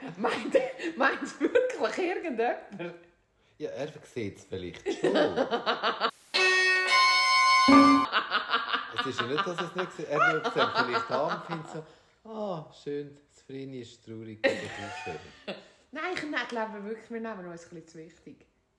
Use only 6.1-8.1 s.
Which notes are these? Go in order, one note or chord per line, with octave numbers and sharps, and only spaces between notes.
F#4
F#5 C6
C#4 D6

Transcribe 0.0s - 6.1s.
Meint, meint wirklich irgendjemand? ja, er sieht es vielleicht schon.